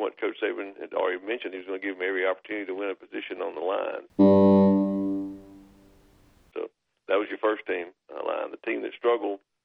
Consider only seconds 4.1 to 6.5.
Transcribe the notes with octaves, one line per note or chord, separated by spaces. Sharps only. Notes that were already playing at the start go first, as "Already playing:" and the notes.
G2